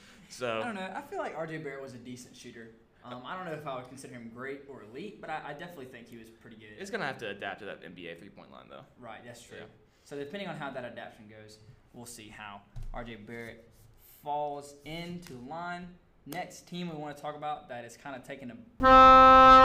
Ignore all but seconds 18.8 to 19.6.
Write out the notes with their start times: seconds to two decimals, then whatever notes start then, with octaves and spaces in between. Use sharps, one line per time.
18.83 C4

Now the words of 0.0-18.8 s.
So I don't know. I feel like RJ Barrett was a decent shooter. Um, I don't know if I would consider him great or elite, but I, I definitely think he was pretty good. it's going to have to adapt to that NBA three point line though. Right, that's true. Yeah. So depending on how that adaptation goes, we'll see how RJ Barrett falls into line. Next team we want to talk about that is kind of taking a